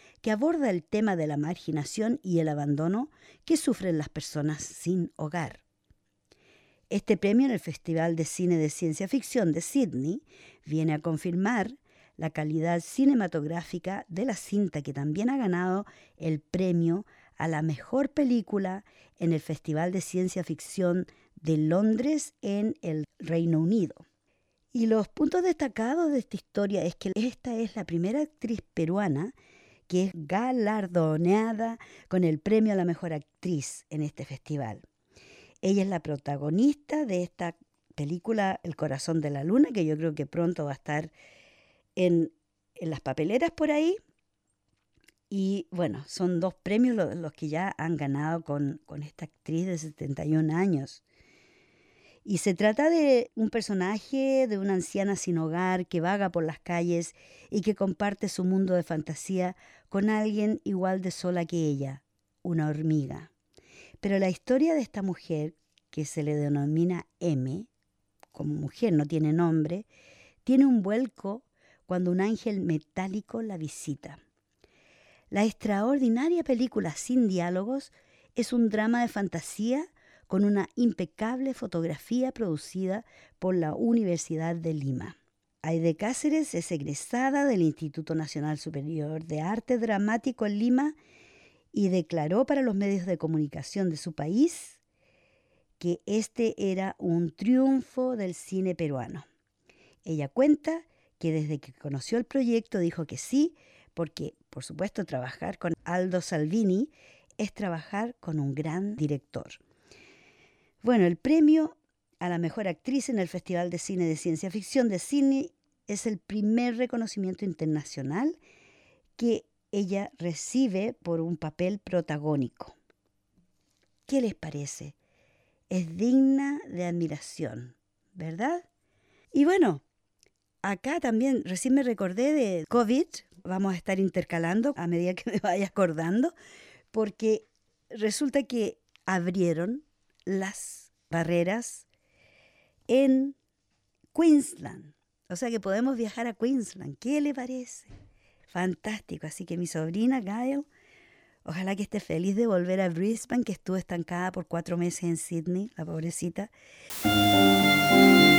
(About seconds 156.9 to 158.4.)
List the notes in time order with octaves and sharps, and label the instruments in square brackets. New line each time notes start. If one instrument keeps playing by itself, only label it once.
[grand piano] G#2 [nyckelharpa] F5
[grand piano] G3 D4
[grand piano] D3 [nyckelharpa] F5
[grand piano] G3 C4 F4
D3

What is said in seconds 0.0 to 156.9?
que aborda el tema de la marginación y el abandono que sufren las personas sin hogar. Este premio en el Festival de Cine de Ciencia Ficción de Sydney viene a confirmar la calidad cinematográfica de la cinta que también ha ganado el premio a la mejor película en el Festival de Ciencia Ficción de Londres en el Reino Unido. Y los puntos destacados de esta historia es que esta es la primera actriz peruana que es galardoneada con el premio a la mejor actriz en este festival. Ella es la protagonista de esta película El corazón de la luna, que yo creo que pronto va a estar en, las papeleras por ahí. Y bueno, son dos premios los, que ya han ganado con, con esta actriz de 71 años. Y se trata de un personaje, de una anciana sin hogar que vaga por las calles y que comparte su mundo de fantasía con alguien igual de sola que ella, una hormiga. Pero la historia de esta mujer, que se le denomina M, como mujer no tiene nombre, tiene un vuelco cuando un ángel metálico la visita. La extraordinaria película sin diálogos es un drama de fantasía con una impecable fotografía producida por la Universidad de Lima. Aide Cáceres es egresada del Instituto Nacional Superior de Arte Dramático en Lima y declaró para los medios de comunicación de su país que este era un triunfo del cine peruano. Ella cuenta que desde que conoció el proyecto dijo que sí, porque por supuesto trabajar con Aldo Salvini es trabajar con un gran director. Bueno, el premio a la mejor actriz en el Festival de Cine de Ciencia Ficción de Sydney es el primer reconocimiento internacional que ella recibe por un papel protagónico. ¿Qué les parece? Es digna de admiración, ¿verdad? Y bueno, acá también recién me recordé de COVID, vamos a estar intercalando a medida que me vaya acordando, porque resulta que abrieron las barreras en Queensland. O sea que podemos viajar a Queensland. ¿Qué le parece? Fantástico. Así que mi sobrina Gail, ojalá que esté feliz de volver a Brisbane, que estuvo estancada por cuatro meses en Sydney, la pobrecita.